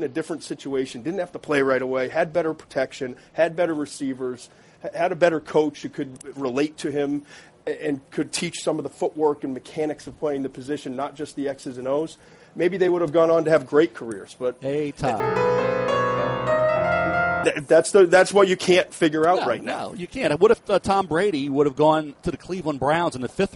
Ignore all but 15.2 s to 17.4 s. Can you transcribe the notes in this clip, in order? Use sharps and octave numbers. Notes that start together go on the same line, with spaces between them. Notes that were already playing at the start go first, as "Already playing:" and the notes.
Already playing: C2 B2 G#4 A4
F#3
B4
B3 C5
B2 C#5
C2 D5
C3 D#5
D#5
E5
F2
F5
E5
E3
F5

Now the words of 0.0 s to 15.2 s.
in a different situation, didn't have to play right away, had better protection, had better receivers had a better coach who could relate to him and could teach some of the footwork and mechanics of playing the position, not just the X's and O's, maybe they would have gone on to have great careers. But hey, Tom.